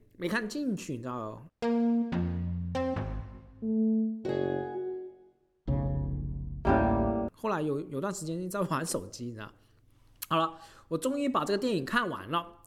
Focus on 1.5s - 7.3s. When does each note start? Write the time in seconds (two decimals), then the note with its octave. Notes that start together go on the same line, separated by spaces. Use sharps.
1.62 A#3
2.12 F2
2.75 C4
2.96 G#1
3.62 A3
4.25 F#1 F#4 G#4
5.67 F1 B1 C#3
6.65 A1 D2 A2 G3 A#3 C#4